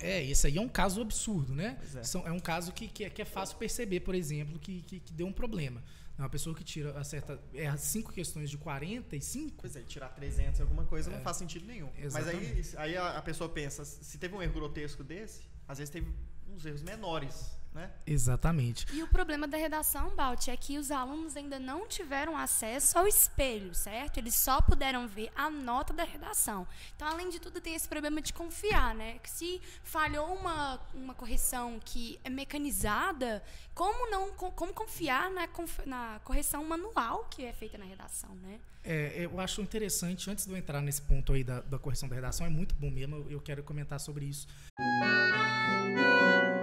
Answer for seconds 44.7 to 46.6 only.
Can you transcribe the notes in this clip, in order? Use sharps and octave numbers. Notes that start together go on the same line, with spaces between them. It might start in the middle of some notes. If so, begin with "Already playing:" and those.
B2 B3 G#5
G#3 F#4 D5
B2 A4
G3 B3
C4 C#4 F4 B4
F#3 B3 C#5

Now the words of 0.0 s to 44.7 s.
É, esse aí é um caso absurdo, né? É. São, é um caso que, que, é, que é fácil perceber, por exemplo, que, que, que deu um problema. Uma pessoa que tira, acerta, erra cinco questões de 45. Pois é, tirar 300 alguma coisa é. não faz sentido nenhum. Exatamente. Mas aí, aí a, a pessoa pensa, se teve um erro grotesco desse, às vezes teve uns erros menores né? Exatamente. E o problema da redação, Balt, é que os alunos ainda não tiveram acesso ao espelho, certo? Eles só puderam ver a nota da redação. Então, além de tudo, tem esse problema de confiar, né? Que se falhou uma, uma correção que é mecanizada, como não como confiar na, na correção manual que é feita na redação, né? É, eu acho interessante, antes de eu entrar nesse ponto aí da, da correção da redação, é muito bom mesmo, eu, quero comentar sobre isso